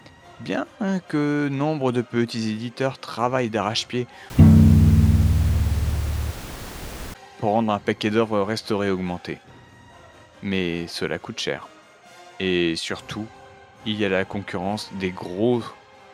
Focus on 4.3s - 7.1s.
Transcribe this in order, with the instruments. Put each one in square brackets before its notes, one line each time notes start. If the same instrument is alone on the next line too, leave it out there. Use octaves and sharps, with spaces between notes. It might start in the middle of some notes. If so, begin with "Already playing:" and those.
[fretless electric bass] D1 F#2 D#3 A3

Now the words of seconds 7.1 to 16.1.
pour rendre un paquet d'œuvres restauré augmenté. Mais cela coûte cher. Et surtout, il y a la concurrence des gros,